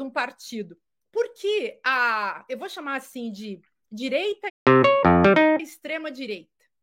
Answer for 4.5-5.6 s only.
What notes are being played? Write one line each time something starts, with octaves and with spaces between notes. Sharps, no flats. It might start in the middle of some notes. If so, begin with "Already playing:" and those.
C3
C#5
F2
G3
D#4